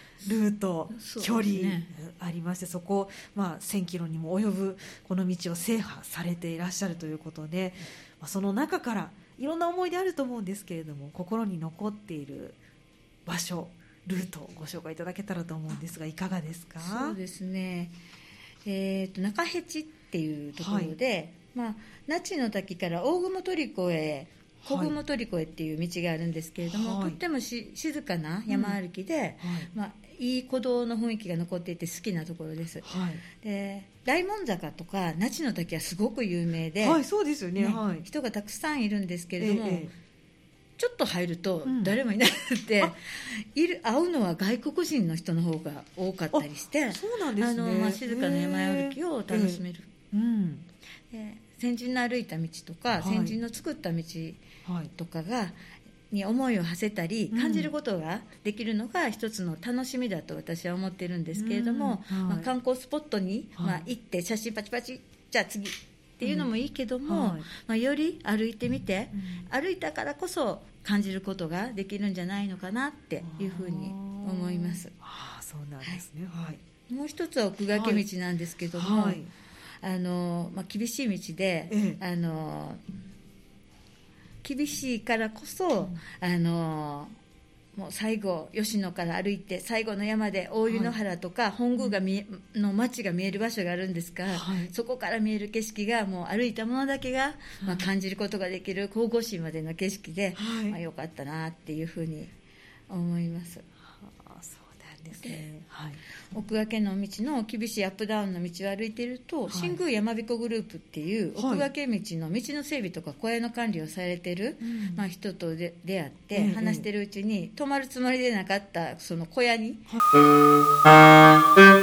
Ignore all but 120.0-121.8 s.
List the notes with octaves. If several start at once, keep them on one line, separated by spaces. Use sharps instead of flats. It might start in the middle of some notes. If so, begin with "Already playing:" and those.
Already playing: D#6
D3
D#3 D6
G3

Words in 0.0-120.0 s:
ルート、距離 ありまして、そこ、まあ、1000キロにも及ぶこの道を制覇されていらっしゃるということで、まあ、その中からいろんな思い出あると思うんですけれども、心に残っている場所、ルートをご紹介いただけたらと思うんですが、いかがですか？そうですね、えーと、中辺地っていうところで、はい、まあ、那智の滝から大雲取湖へ小雲取越っていう道があるんですけれども、はい、とってもし静かな山歩きで、うん。はい。まあ、いい鼓動の雰囲気が残っていて好きなところです、はい、で大門坂とか那智の滝はすごく有名で、はい、そうですよね、ね、はい、人がたくさんいるんですけれども、ええ、ちょっと入ると誰もいなくて、うん、いる会うのは外国人の人の方が多かったりしてそうなんですね、あのまあ、静かな山歩きを楽しめる、えー、うん先人の歩いた道とか、はい、先人の作った道とかが、に思いを馳せたり感じることができるのが一つの楽しみだと私は思ってるんですけれども、はい、まあ、観光スポットに、まあ、行って写真パチパチじゃあ次っていうのもいいけども、うん。はい、まあ、より歩いてみて、うん、歩いたからこそ感じることができるんじゃないのかなっていうふうに思います。ああそうなんですね、はい、もう一つは奥掛道なんですけども、はい、あのまあ、厳しい道で、ええ、あの厳しいからこそ、うん、あのもう最後、吉野から歩いて、最後の山で大湯の原とか、本宮が見の町が見える場所があるんですが、はい、そこから見える景色が、もう歩いたものだけが、まあ、感じることができる神々しいまでの景色で、はい、まあ、よかったなっていうふうに思います。ですね、はい、奥掛の道の厳しいアップダウンの道を歩いていると、はい、新宮山彦グループっていう奥掛道の道の整備とか小屋の管理をされてる、まあ、人と出会って話してるうちに、泊まるつもりでなかったその小屋に